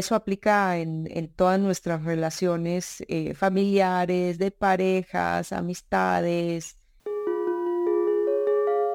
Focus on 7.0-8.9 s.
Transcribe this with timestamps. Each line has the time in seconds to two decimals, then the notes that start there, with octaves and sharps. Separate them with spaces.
7.06 G#4
7.27 F4
7.47 F4
7.66 F4
7.87 G#4
8.07 G#4
8.27 C#5
8.47 G#4
8.67 F5